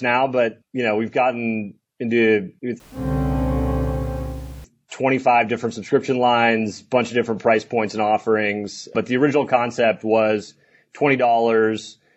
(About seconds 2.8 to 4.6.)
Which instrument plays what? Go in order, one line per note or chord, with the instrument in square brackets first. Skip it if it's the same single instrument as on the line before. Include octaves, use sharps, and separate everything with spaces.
[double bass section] C2 A#2 D3 C4 C#4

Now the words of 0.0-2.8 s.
now, but you know, we've gotten into